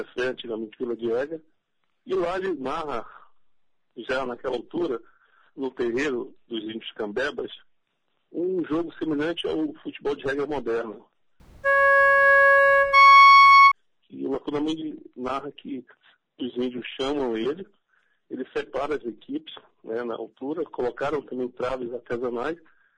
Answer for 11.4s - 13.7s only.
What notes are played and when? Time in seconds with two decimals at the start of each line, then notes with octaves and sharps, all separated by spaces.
11.65 C#5
12.93 C#6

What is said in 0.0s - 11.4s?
é antigamente Vila de Éga, e lá ele narra, já naquela altura, no terreiro dos índios cambebas, um jogo semelhante ao futebol de regra moderna.